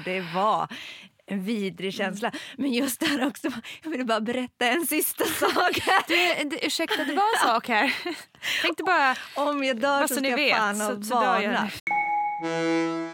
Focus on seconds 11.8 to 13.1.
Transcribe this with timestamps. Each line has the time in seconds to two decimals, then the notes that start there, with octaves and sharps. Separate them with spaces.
11.87 G#5 C#7
12.41 E3